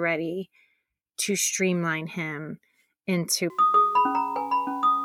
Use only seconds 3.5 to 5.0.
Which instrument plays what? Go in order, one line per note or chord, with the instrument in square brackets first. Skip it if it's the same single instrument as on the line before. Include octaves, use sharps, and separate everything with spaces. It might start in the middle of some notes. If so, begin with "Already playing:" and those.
Already playing: [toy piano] F#4
D#6
G#4 D#6
B5
C#4
A#5
B4 G#5
B5
C#4
D#6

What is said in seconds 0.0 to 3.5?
ready to streamline him into